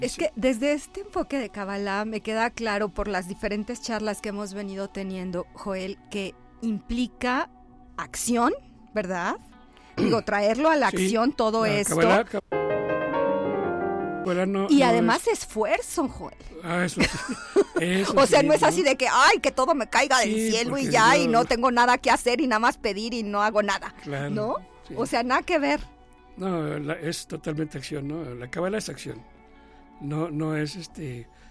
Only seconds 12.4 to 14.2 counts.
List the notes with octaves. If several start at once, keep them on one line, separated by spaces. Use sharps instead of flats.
D#2 G#4 C5
F1 C5 D#5
D#3 C5 D#5
C5 D#5
C#4
A#4 C#5
G2
G#1 G#4
G4
F2 F4
G3 G4
D#3 F4